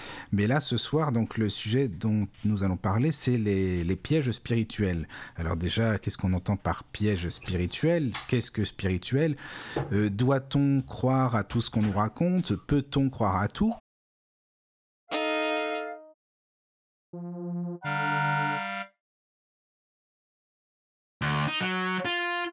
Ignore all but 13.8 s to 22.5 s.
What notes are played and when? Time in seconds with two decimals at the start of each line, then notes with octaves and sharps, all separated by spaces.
15.11 D#4 A4 F5
17.13 F3
17.84 D3 G3 F5 F#5 A#5 F6
21.22 D2
21.48 D#4
21.61 F#3
22.05 F4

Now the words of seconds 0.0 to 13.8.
Mais là, ce soir, donc le sujet dont nous allons parler, c'est les, les, pièges spirituels. Alors déjà, qu'est-ce qu'on entend par piège spirituel? Qu'est-ce que spirituel? Euh, Doit-on croire à tout ce qu'on nous raconte? Peut-on croire à tout?